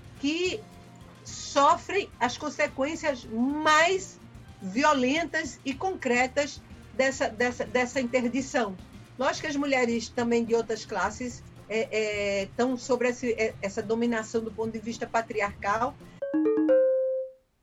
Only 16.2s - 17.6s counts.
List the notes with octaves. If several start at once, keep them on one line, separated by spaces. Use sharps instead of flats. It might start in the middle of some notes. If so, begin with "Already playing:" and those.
C#5
D#4
A4
D#4
C5